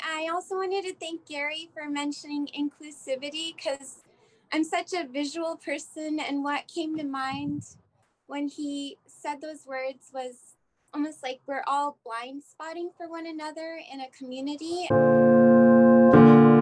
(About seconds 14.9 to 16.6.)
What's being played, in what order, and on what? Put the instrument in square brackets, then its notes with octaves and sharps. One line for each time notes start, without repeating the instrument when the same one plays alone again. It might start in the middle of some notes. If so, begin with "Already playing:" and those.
Already playing: [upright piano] A#2 D3 [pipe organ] A#3 F4 C5
[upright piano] A#2 D3 [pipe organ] A#3 F4 A#4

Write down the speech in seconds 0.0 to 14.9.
I also wanted to thank Gary for mentioning inclusivity because I'm such a visual person, and what came to mind when he said those words was almost like we're all blind spotting for one another in a community.